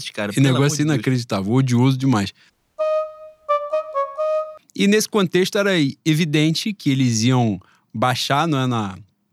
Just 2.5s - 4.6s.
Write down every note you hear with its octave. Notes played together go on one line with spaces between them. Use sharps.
D#5
D5
D#5
C#5
D#5